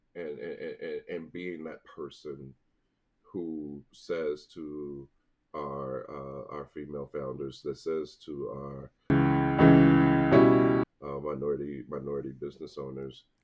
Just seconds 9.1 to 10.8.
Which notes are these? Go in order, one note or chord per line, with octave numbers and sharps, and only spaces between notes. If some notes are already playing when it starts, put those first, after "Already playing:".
Already playing: C#2 C#3 E3
C#2 C#3 E3
B2 G3 C#4 E4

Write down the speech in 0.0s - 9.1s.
and, and and and being that person who says to our uh, our female founders, that says to our